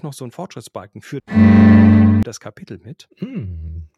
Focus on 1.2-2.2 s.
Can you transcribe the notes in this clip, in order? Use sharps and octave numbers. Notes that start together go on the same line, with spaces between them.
G2 A3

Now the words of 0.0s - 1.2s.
noch so ein Fortschrittsbalken für